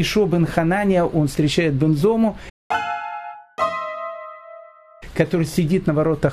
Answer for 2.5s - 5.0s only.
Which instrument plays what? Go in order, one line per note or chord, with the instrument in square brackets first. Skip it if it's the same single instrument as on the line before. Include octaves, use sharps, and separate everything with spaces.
[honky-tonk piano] F5 G#5 A5 E6 F#6
D#5 E5 C6 D#6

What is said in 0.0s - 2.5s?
Шо бен Ханания, он встречает Бензому,